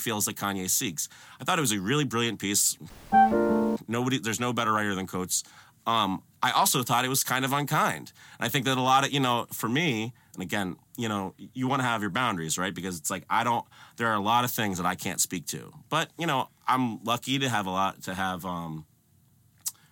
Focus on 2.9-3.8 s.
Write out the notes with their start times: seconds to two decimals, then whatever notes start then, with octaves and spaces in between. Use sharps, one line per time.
3.12 A3 G5
3.31 D4 F4 A#4
3.49 A3